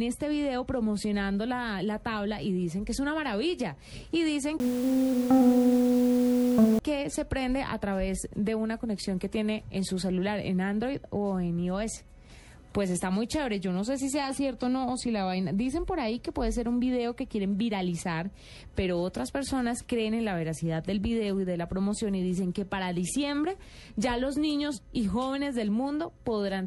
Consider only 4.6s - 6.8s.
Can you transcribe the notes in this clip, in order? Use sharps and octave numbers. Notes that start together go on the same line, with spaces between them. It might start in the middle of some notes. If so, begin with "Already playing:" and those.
Already playing: B3
C4
B3
C4
B3
A3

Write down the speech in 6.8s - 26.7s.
que se prende a través de una conexión que tiene en su celular, en Android o en iOS. Pues está muy chévere. Yo no sé si sea cierto o no, o si la vaina. Dicen por ahí que puede ser un video que quieren viralizar, pero otras personas creen en la veracidad del video y de la promoción y dicen que para diciembre ya los niños y jóvenes del mundo podrán